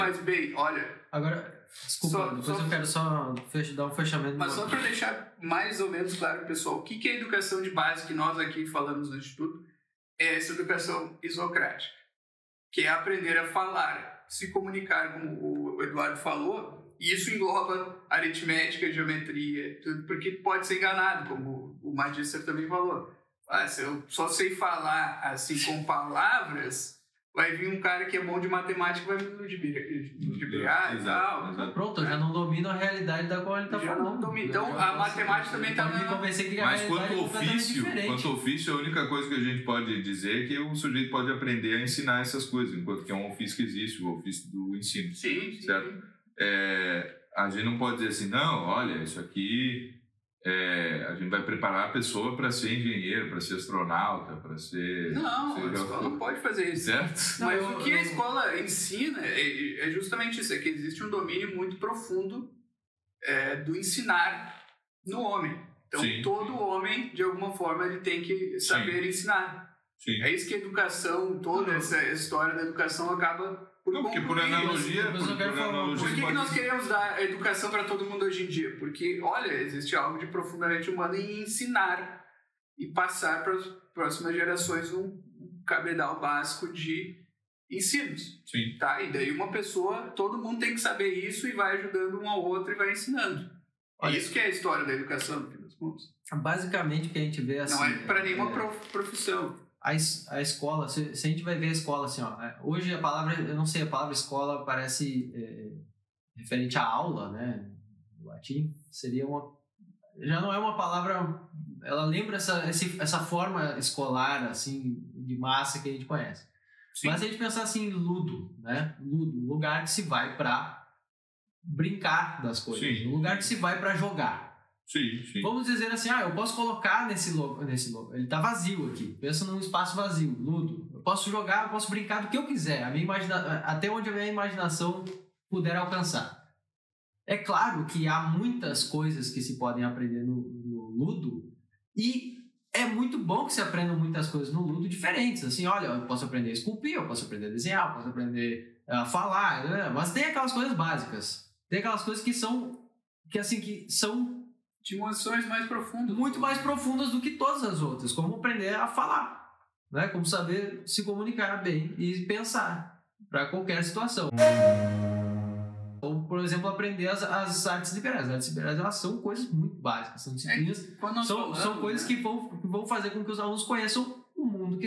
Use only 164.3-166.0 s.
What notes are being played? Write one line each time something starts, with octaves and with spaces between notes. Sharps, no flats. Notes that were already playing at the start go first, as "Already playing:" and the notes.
Already playing: A#2
D#5
G#2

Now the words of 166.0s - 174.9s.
Ou, por exemplo, aprender as, as artes liberais. As artes liberais elas são coisas muito básicas, são disciplinas, Quando nós são, falamos, são coisas né, que vão, que vão fazer com que os alunos conheçam o mundo que